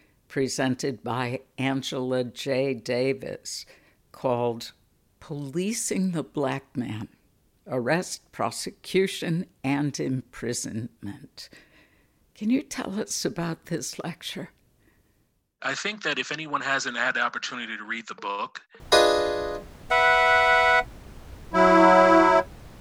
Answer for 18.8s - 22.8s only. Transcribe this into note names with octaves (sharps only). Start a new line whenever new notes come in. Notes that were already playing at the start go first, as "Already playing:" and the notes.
D4 F4 G#4 B4 D#5
B4 E5 F#5
F#3 E4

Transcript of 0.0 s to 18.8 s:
presented by Angela J. Davis called policing the black man, arrest, prosecution, and imprisonment. Can you tell us about this lecture? I think that if anyone hasn't had the opportunity to read the book,